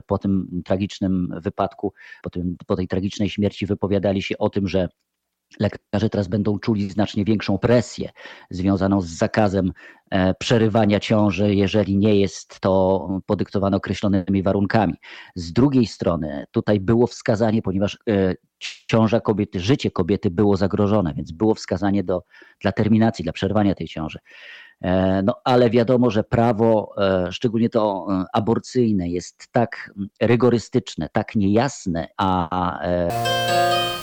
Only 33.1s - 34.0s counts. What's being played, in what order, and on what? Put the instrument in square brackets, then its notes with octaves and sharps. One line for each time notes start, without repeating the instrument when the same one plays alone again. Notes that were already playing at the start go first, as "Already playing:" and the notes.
Already playing: [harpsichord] A#2
C5
F3 C#5
D#5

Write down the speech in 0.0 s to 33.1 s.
po tym tragicznym wypadku, po, tym, po tej tragicznej śmierci wypowiadali się o tym, że lekarze teraz będą czuli znacznie większą presję związaną z zakazem e, przerywania ciąży, jeżeli nie jest to podyktowane określonymi warunkami. Z drugiej strony, tutaj było wskazanie, ponieważ ciąża kobiety, życie kobiety było zagrożone, więc było wskazanie do, dla terminacji, dla przerwania tej ciąży. E, no ale wiadomo, że prawo, e, szczególnie to e, aborcyjne, jest tak rygorystyczne, tak niejasne a,